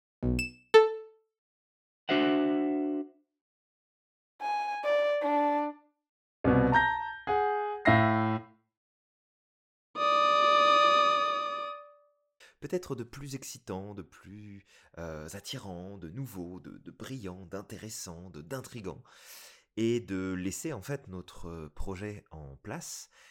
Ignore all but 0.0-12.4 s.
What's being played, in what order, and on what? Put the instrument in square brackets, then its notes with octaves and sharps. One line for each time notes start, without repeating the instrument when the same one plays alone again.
[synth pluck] B1
E7
A4
[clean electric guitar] D4 F#4 C5 E5 F#5
[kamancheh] G#5
D5
D4
[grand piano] C2 B2
A5 A#5 G6 A#6
G#4 F#5
A2 E5 F5 A#6 C7
[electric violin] D5 D#6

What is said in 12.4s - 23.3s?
peut-être de plus excitant, de plus euh, attirant, de nouveau, de, de brillant, d'intéressant, d'intrigant, et de laisser en fait notre projet en place